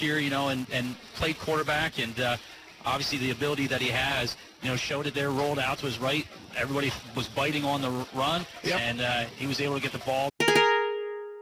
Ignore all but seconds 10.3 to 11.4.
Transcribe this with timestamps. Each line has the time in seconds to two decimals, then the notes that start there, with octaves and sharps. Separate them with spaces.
10.40 A#4
10.48 G#4
10.55 A#4